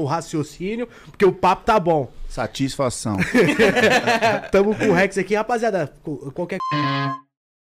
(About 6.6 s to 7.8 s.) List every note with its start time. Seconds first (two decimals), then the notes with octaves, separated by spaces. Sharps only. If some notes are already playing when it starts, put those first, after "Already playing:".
Already playing: C6
6.73 D3
6.83 C#3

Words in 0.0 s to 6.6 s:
ao raciocínio, porque o papo tá bom. Satisfação. Tamo com o Rex aqui, rapaziada. Qualquer